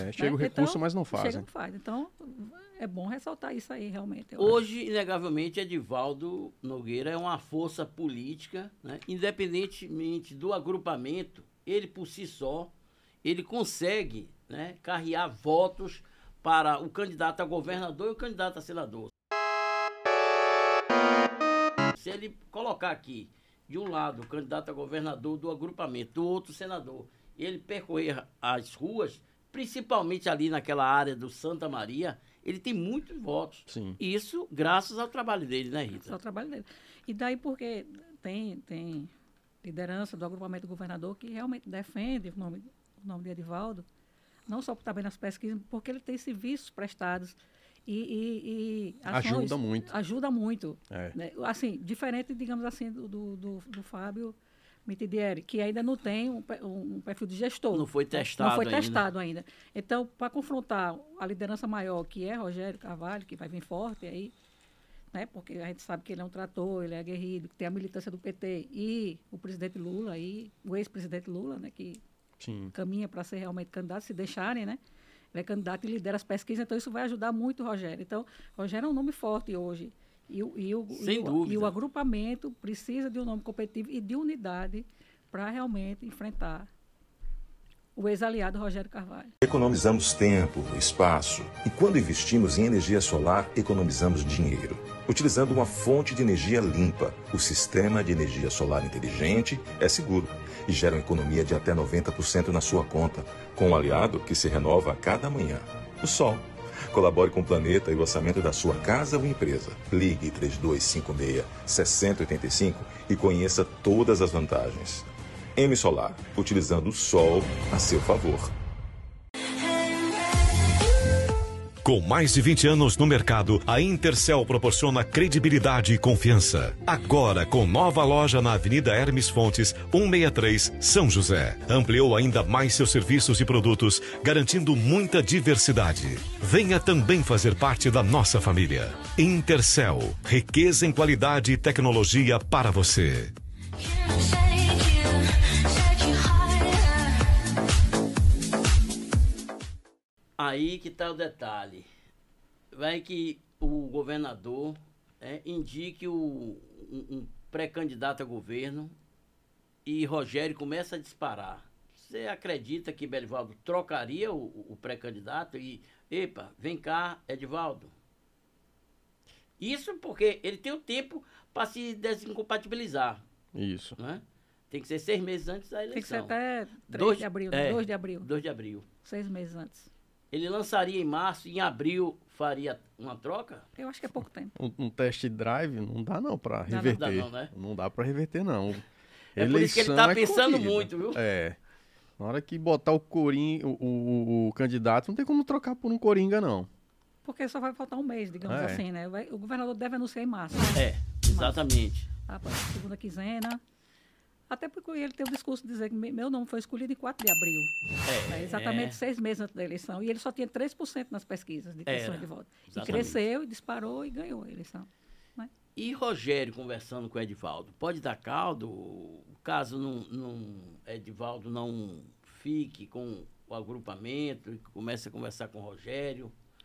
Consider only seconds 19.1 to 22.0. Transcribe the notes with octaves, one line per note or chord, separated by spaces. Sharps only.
G#4 E5 C6
F#4 G#4 A4 C#5 D5 E5
A#3 B3 F4 C#5 D#5 G5
D#4 D#5
C#3 G#3 E4 B5 C6 F6